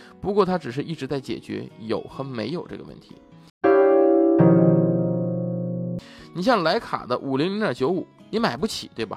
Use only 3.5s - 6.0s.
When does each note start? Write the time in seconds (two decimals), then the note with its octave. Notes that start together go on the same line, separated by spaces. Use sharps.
3.64 D4 E4 G4 C#5 F5
4.38 B2 D#3 F3 C#4